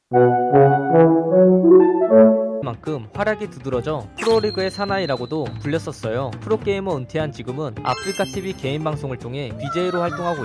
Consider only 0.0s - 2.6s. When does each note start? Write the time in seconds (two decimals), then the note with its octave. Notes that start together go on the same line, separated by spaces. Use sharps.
0.13 B2 F#5
0.52 C#3 F#5
0.91 E3
1.31 F#3 C#5
1.63 E4
1.71 F#4
1.80 A5
2.01 E5
2.10 A3 C#5